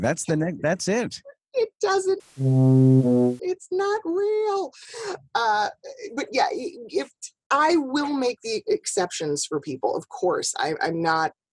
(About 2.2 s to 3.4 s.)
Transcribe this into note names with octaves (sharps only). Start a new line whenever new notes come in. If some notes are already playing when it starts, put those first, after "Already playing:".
C3
B2